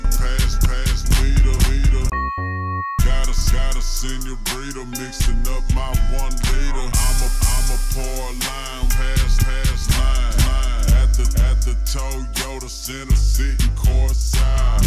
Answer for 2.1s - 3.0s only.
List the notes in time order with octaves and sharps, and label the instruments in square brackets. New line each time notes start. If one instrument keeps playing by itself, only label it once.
[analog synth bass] C2 [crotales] C#6 A#6
[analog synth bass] F#2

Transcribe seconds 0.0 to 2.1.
Pass, pass meter, meter.